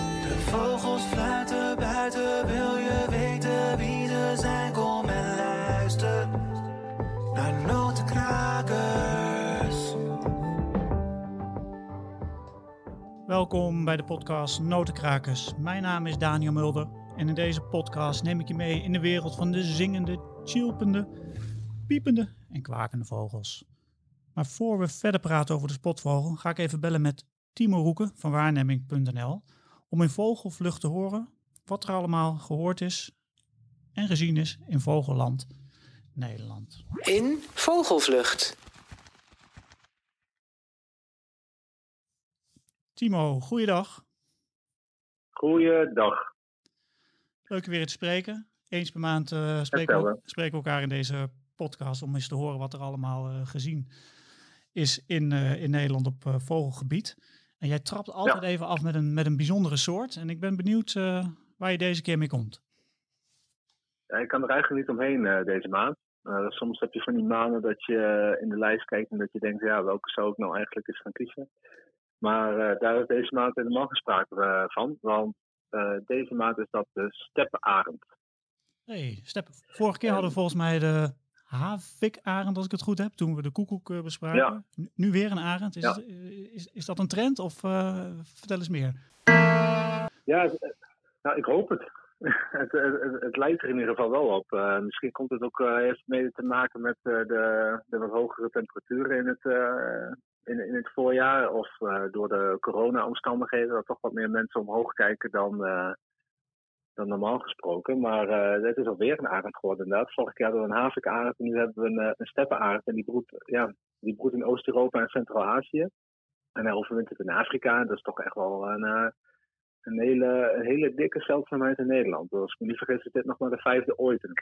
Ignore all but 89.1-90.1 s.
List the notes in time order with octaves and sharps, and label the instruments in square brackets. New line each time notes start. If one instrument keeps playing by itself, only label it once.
[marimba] E3 [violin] A3 [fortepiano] A#3 [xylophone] B6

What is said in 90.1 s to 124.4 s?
Ja, nou, ik hoop het. het, het, het, lijkt er in ieder geval wel op. Uh, misschien komt het ook eerst mee te maken met de, de wat hogere temperaturen in het, in, in het voorjaar. Of door de corona-omstandigheden, dat toch wat meer mensen omhoog kijken dan dan normaal gesproken. Maar uh, het is alweer een arend geworden inderdaad. Vorige keer hadden we een havikarend en nu hebben we een, eh, een steppenarend. En die broedt, ja, die in Oost-Europa en Centraal-Azië. En hij overwintert in Afrika. Dat is toch echt wel een, uh, een, hele, een hele dikke zeldzaamheid in Nederland. Dus als ik me niet vergis is dit nog maar de vijfde ooit in het